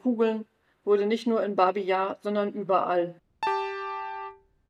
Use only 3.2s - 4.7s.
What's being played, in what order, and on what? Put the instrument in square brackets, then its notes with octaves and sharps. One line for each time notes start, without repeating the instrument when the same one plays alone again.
[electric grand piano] G4 A5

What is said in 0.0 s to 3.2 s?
Kugeln wurde nicht nur in Babi Yar, sondern überall